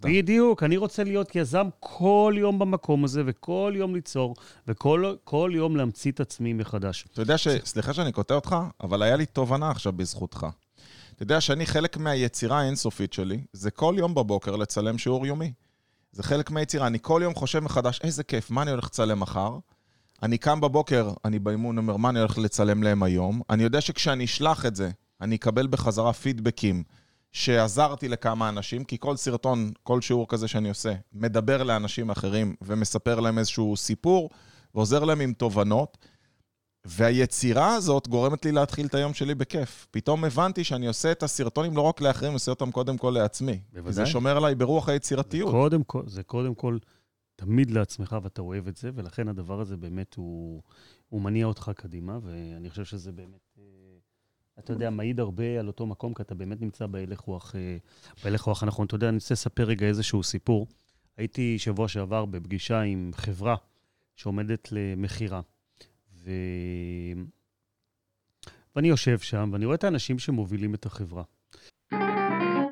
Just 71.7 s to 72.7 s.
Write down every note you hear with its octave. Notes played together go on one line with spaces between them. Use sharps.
C2 G#4
G4
G#4
G4
C2 E4
F4
C#4